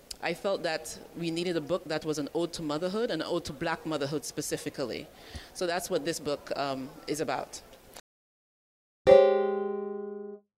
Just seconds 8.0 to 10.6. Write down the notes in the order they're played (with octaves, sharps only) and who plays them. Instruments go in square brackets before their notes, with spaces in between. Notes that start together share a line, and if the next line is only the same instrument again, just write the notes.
[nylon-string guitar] G#3 G4 [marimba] C5 C#5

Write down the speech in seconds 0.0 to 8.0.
I felt that we needed a book that was an ode to motherhood an ode to black motherhood specifically. So that's what this book um, is about.